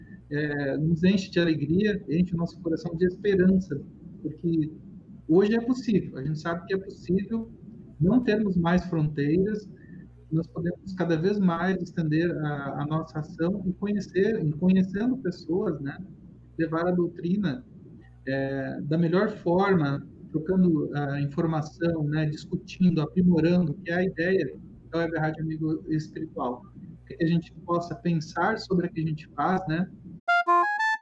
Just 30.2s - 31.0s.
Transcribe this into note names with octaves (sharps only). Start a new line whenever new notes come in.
F5
F4
G#5
A5